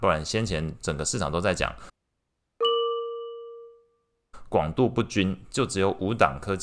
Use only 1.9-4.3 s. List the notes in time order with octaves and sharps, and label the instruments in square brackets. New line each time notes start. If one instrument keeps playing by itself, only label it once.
[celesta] A#4 D6 F#7